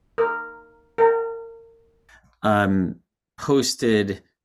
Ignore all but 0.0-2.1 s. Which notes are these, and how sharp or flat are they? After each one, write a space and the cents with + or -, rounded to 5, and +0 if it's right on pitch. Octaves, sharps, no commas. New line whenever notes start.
A#4 -10
A#4 -30